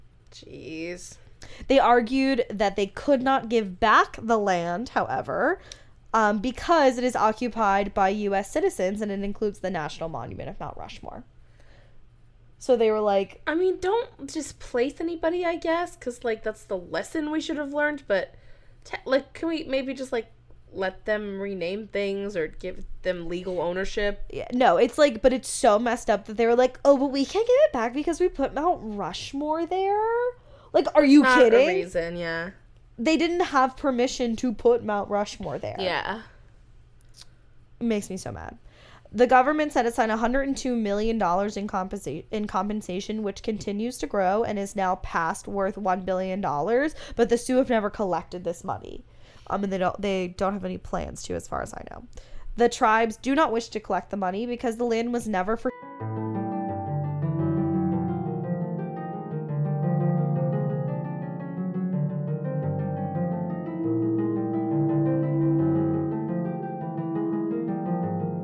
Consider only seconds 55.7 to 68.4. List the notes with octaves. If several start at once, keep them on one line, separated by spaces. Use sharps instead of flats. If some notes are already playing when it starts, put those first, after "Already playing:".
Already playing: B4
C#4
A2
A3
G3
D4
G2
D3
D4
E3
F#2
G3
F#3
B2
F4
D#3
F3
A3
G4
D#4
G#3
D#3
D3
G3
F3
F3
A#3
C3
G#3
G#3
D4
D4
C#4
C#4
F#3
F#3
D3
D3
D#3
C4
G2
G3
C#4
F3
A3
D#4
E4
A#2
G#3
G#3
G3
E4
D3
D3
C4
E4
C4
F#2
G#3
G#3
A3
F3
G4
G4
E3
E3
G#3
G#3
A#3
G3
F3
G#2
D#3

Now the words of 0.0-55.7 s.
Jeez. They argued that they could not give back the land, however, um, because it is occupied by U.S. citizens and it includes the National Monument of Mount Rushmore. So they were like, I mean, don't displace anybody, I guess, because like that's the lesson we should have learned. But te- like, can we maybe just like let them rename things or give them legal ownership. Yeah, no, it's like, but it's so messed up that they were like, oh, but we can't give it back because we put Mount Rushmore there. Like, are you kidding? A reason, yeah they didn't have permission to put Mount Rushmore there. Yeah. It makes me so mad. The government set aside $102 million in, compensa- in compensation, which continues to grow and is now past worth $1 billion, but the Sioux have never collected this money. Um, and they don't, they don't have any plans to, as far as I know. The tribes do not wish to collect the money because the land was never for